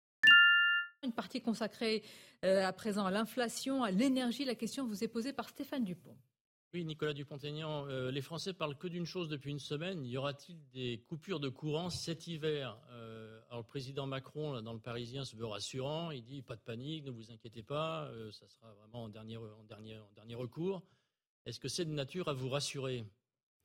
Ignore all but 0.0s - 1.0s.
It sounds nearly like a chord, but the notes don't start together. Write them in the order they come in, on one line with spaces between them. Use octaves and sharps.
A6 F7 F6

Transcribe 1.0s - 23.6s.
Une partie consacrée euh, à présent à l'inflation, à l'énergie. La question vous est posée par Stéphane Dupont. Oui, Nicolas Dupont-Aignan, euh, les Français parlent que d'une chose depuis une semaine. Y aura-t-il des coupures de courant cet hiver euh, Alors, le président Macron, dans le Parisien, se veut rassurant. Il dit pas de panique, ne vous inquiétez pas, euh, ça sera vraiment en dernier, en dernier, en dernier recours. Est-ce que c'est de nature à vous rassurer?